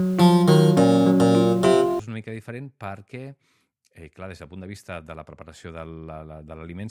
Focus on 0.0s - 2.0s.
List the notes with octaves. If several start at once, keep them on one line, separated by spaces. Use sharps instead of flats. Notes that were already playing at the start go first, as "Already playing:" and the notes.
Already playing: F#3
F3 F4
D#3 F#3
A#2 C#4
F#3
A#2
F4
C3 F4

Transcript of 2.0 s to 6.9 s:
és una mica diferent perquè eh, clar, des del punt de vista de la preparació de l'aliment,